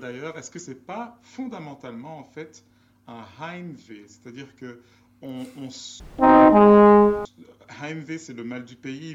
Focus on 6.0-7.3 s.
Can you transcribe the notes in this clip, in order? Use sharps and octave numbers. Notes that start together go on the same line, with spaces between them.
B2 C4 D#4
G#3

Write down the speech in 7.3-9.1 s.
Heimweh, c'est le mal du pays,